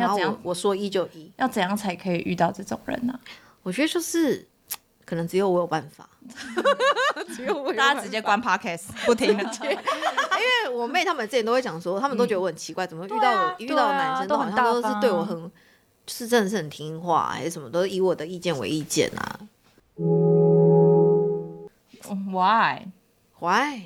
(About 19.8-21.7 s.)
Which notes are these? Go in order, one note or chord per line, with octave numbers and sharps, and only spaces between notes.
E3 F#3 G#4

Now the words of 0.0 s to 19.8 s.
要怎样？我说一就一。要怎样才可以遇到这种人呢、我觉得就是可能只有我有办法，只有我有大家直接关 podcast 不听了。因为我妹他们之前都会讲说，他们都觉得我很奇怪，怎么遇到遇到的男生对啊好像都是对我很，就是真的是很听话，还是什么，都是以我的意见为意见啊。